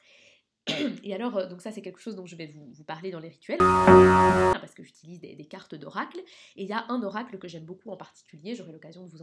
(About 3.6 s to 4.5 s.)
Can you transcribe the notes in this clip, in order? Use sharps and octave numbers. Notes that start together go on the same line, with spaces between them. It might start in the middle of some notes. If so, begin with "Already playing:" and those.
Already playing: F#2 D#6
F#2
F#3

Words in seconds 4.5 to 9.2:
hein, parce que j'utilise des, cartes d'oracle. Et il y a un oracle que j'aime beaucoup en particulier, j'aurai l'occasion de vous